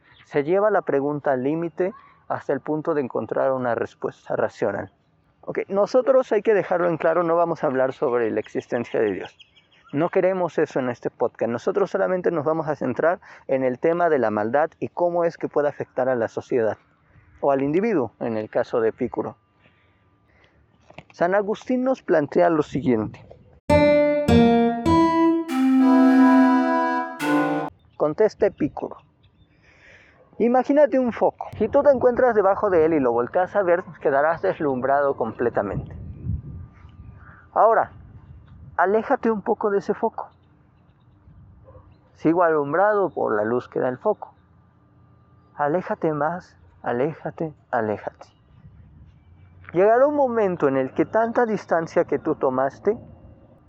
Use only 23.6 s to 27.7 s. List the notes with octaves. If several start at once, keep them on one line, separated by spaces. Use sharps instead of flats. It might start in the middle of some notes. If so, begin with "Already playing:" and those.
D4
A#3
E4
C4
B3 E4
D3 D#3 F3 D4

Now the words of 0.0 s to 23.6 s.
Se lleva la pregunta al límite hasta el punto de encontrar una respuesta racional. Nosotros hay que dejarlo en claro, no vamos a hablar sobre la existencia de Dios. No queremos eso en este podcast. Nosotros solamente nos vamos a centrar en el tema de la maldad y cómo es que puede afectar a la sociedad o al individuo, en el caso de Epicuro. San Agustín nos plantea lo siguiente.